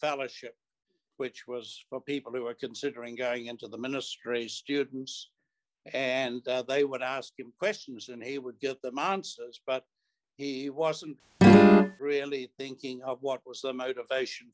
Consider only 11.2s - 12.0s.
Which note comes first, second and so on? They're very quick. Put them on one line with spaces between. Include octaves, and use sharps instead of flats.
G3 A#3 F4 D4 G#3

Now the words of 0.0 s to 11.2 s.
Fellowship, which was for people who were considering going into the ministry, students, and uh, they would ask him questions and he would give them answers, but he wasn't